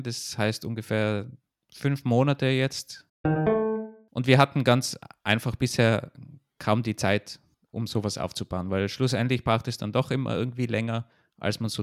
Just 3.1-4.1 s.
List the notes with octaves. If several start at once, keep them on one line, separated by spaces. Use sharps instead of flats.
D#3
D#3
A3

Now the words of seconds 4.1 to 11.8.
Und wir hatten ganz einfach bisher kaum die Zeit, um sowas aufzubauen, weil schlussendlich braucht es dann doch immer irgendwie länger als man so